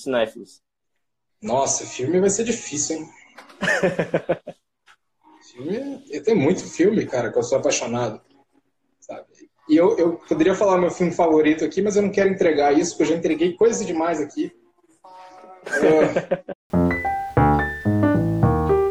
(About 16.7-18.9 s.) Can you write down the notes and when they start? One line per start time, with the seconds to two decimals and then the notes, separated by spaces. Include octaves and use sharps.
16.73 F2
16.91 B6
17.05 G5
17.37 D2
17.59 A6
17.85 G#2
18.03 D4
18.15 A1
18.43 D#2
18.69 G4